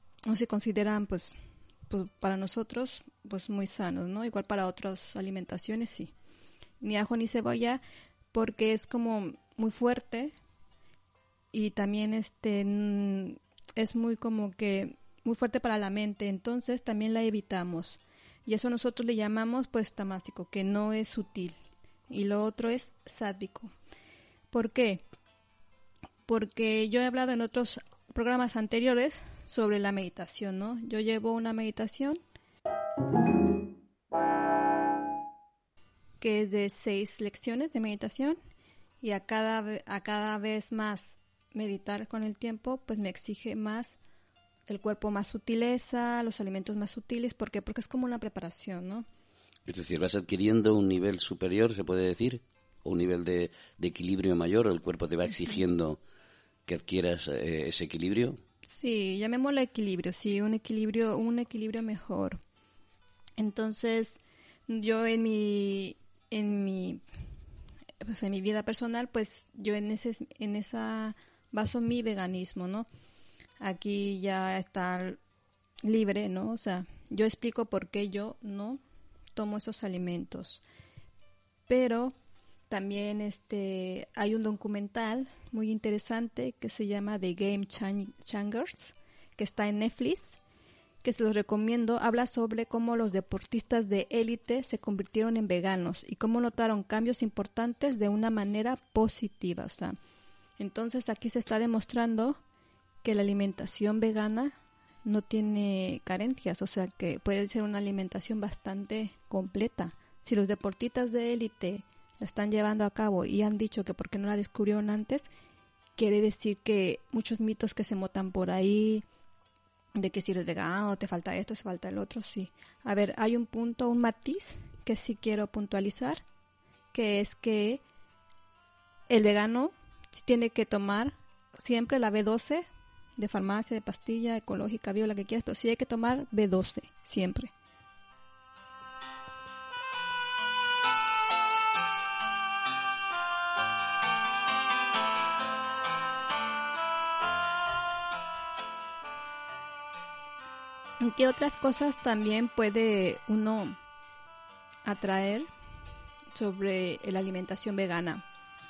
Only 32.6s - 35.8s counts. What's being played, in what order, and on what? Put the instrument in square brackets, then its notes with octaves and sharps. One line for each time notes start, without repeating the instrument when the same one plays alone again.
[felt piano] D#5 E5 G5
C3 C#4
E3 G#3 A#3 F#5 G#5
E2 F3 G3 G#3 C#4 D#7
[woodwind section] C2 E3 A3 D4 G#5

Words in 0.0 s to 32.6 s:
no se consideran pues, pues para nosotros pues muy sanos, ¿no? Igual para otras alimentaciones sí. Ni ajo ni cebolla porque es como muy fuerte y también este es muy como que muy fuerte para la mente, entonces también la evitamos. Y eso nosotros le llamamos pues tamásico, que no es sutil. Y lo otro es sádvico. ¿Por qué? Porque yo he hablado en otros programas anteriores sobre la meditación, ¿no? Yo llevo una meditación